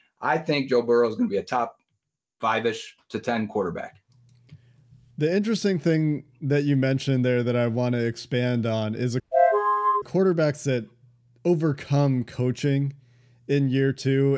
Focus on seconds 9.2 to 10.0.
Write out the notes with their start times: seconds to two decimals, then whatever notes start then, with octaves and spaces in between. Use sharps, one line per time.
9.32 C5 E5 F5
9.52 G#4 C6